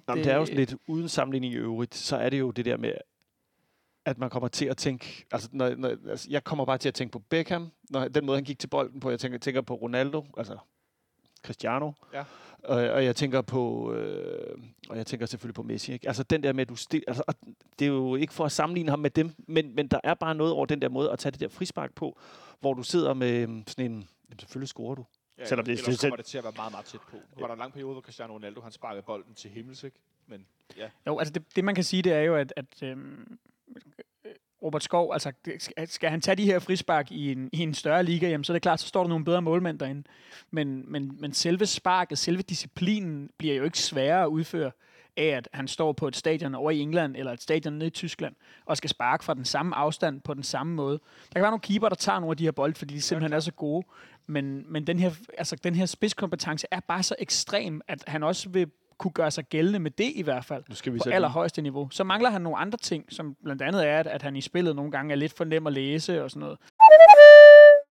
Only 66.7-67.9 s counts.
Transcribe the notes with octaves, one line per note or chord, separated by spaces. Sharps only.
A5
D#5
E5
G#5
D5